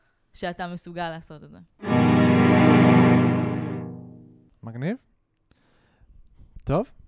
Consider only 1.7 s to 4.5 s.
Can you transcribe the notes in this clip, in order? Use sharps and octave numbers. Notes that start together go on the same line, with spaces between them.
G2 B2 D#3 F3 G3 G#3